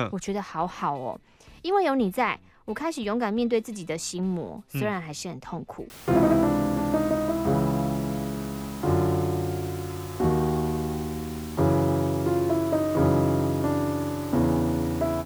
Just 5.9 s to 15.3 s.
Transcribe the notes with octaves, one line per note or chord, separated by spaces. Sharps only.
C#2 C3 E3 F4
E4
D#4
E4
D4
D4
D#4
D#4
E4
C#2 C#3 E3
F#2 D3 F4
D#2 D#3 F#4
F#2 C#3 E3
F4
E4
D#4
F#2 C#3 E3
D4
E2 C#3 E3
E4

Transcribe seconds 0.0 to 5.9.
我觉得好好哦，因为有你在，我开始勇敢面对自己的心魔，虽然还是很痛苦。